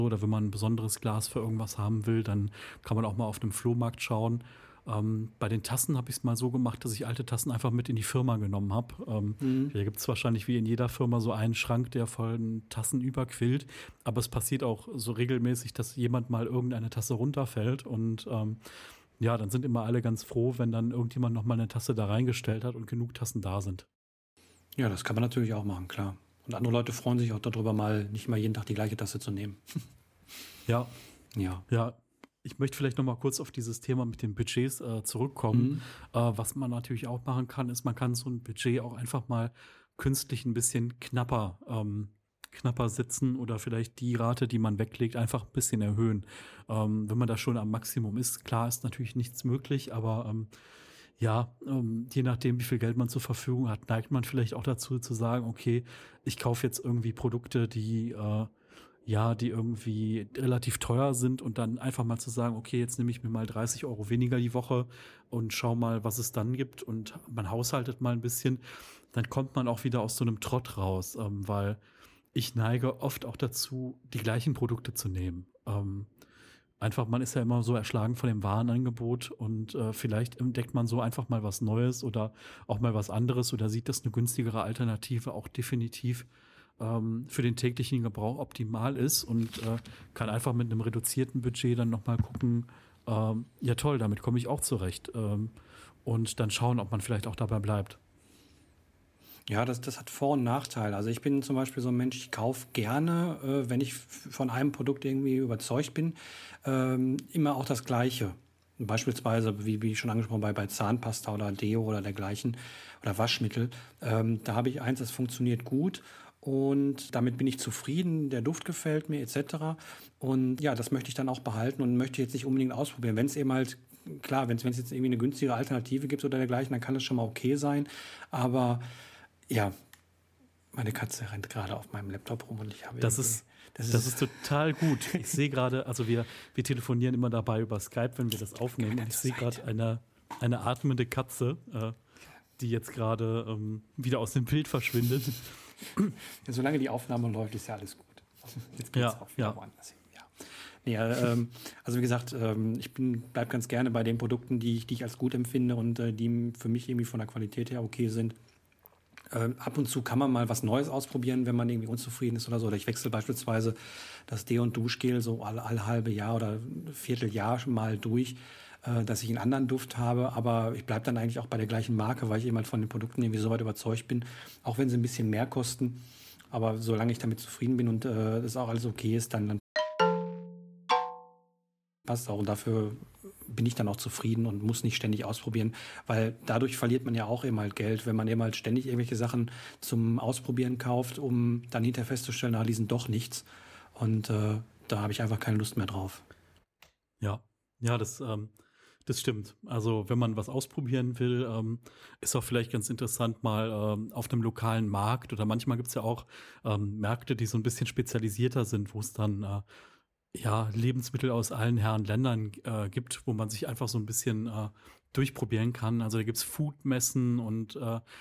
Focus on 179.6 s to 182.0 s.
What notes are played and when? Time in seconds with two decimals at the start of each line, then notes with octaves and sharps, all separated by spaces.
179.76 D#5 B5
180.00 F3 A4 A5
180.89 B4 F#5 A5 A#5 C6 C#6